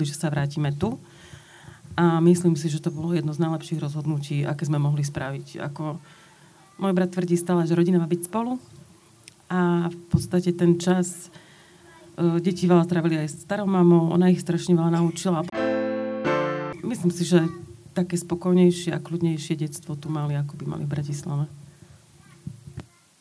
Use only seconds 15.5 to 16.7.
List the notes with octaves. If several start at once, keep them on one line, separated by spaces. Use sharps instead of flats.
A2 A3 C4
D3 F3 D4 A4 C5